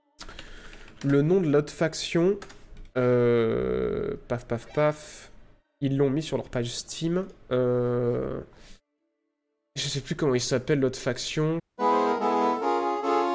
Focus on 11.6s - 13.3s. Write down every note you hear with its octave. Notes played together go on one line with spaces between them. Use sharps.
G#3 B3 E4 G#4 B4
C5
A#4
G#3 B3 E4 G#4 A4
G#4
A4
A4
C#4 F4 G#4 A#4
G#4
C#4 F4 G#4 A4